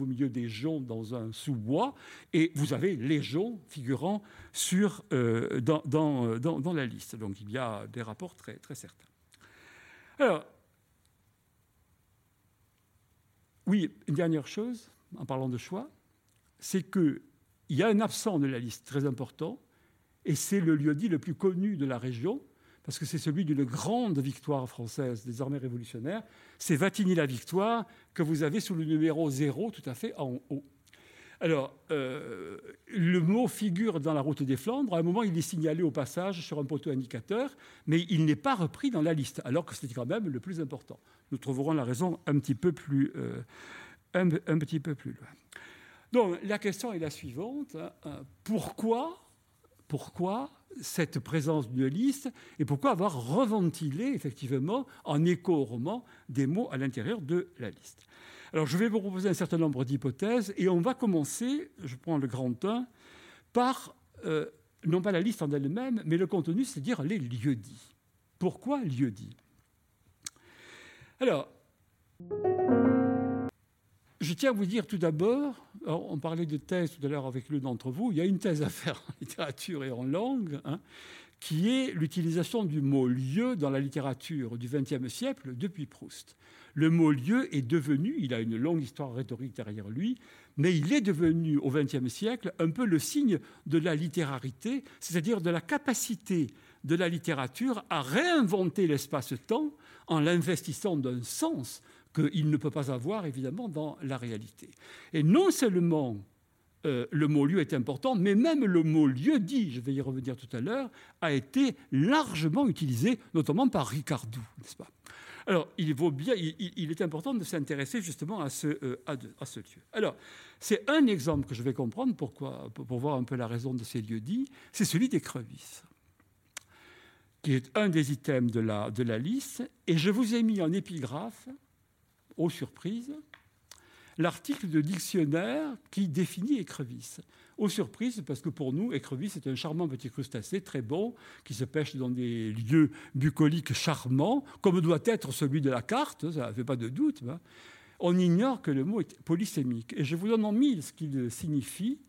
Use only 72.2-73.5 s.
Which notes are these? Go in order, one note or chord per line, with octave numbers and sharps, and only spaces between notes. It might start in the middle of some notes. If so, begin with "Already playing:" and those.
Already playing: F3
G#4
F#4
F#4
C4
A#3
C4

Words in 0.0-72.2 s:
au milieu des joncs dans un sous-bois, et vous avez les joncs figurant sur, euh, dans, dans, dans, la liste. Donc il y a des rapports très, très certains. Alors, oui, une dernière chose, en parlant de choix, c'est que il y a un absent de la liste très important, et c'est le lieu-dit le plus connu de la région, parce que c'est celui d'une grande victoire française des armées révolutionnaires. C'est Vatigny-la-Victoire que vous avez sous le numéro 0 tout à fait en haut. Alors, euh, le mot figure dans la route des Flandres. À un moment, il est signalé au passage sur un poteau indicateur, mais il n'est pas repris dans la liste, alors que c'était quand même le plus important. Nous trouverons la raison un petit peu plus, euh, un petit peu plus loin. Donc la question est la suivante. Hein, euh, pourquoi, pourquoi cette présence d'une liste et pourquoi avoir reventilé effectivement en écho au roman des mots à l'intérieur de la liste? Alors je vais vous proposer un certain nombre d'hypothèses et on va commencer, je prends le grand 1, par euh, non pas la liste en elle-même, mais le contenu, c'est-à-dire les lieux-dits. Pourquoi lieux-dits Alors,